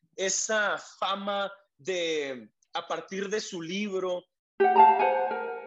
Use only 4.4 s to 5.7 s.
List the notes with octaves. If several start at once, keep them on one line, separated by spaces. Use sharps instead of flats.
G4 F#5
F5 A5 A#5
C5 F#5 G#5
A#4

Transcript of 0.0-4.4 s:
esa fama de, a partir de su libro,